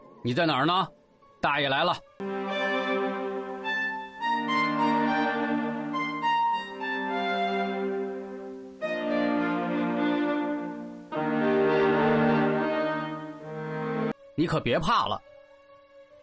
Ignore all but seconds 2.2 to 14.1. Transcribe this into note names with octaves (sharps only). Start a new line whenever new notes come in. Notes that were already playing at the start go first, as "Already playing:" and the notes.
Already playing: G3 C4
D5
A5
D#3 A#3 D4 A#5
C6
A#5
G5
C6
A#5
G3 C4 A#5
A5
F5
F3 A#3 D4 D#5
D5
F4
D4
D4
D#3 A#3 D4 D#4
G4
G4
A4
G4
D#4
D#3 A3 C4